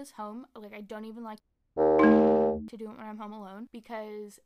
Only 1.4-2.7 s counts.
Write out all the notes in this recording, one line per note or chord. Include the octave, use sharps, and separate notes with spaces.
D#2
A3 D#4